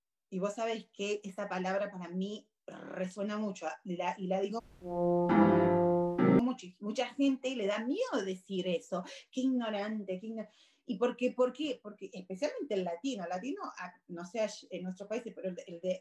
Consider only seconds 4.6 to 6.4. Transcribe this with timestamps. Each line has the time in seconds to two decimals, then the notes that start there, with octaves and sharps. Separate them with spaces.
4.84 F3
5.29 G2 E3 F3 G3
6.18 C3 D#3 F#3